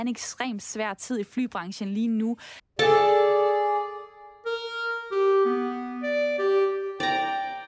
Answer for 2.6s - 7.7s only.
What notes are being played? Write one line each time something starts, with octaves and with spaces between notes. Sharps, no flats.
G#4 A4 D5 A5
A#4
G4
B3
D5
G4
D5 G5 A#5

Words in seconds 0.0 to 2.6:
en ekstremt svær tid i flybranchen lige nu.